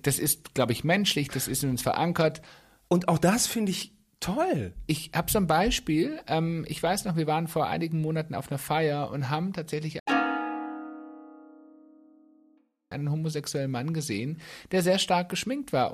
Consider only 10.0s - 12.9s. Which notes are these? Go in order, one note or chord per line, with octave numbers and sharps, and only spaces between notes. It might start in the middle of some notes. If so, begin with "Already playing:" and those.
A#3 B3 C#4 D#4 G#5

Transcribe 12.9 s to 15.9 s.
einen homosexuellen Mann gesehen, der sehr stark geschminkt war.